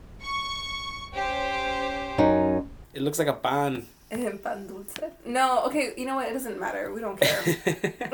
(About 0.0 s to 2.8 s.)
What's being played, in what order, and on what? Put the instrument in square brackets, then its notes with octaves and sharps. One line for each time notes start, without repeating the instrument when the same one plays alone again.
[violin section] C#6
C#4 G4 C5
[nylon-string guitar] F#2 C#4 D#4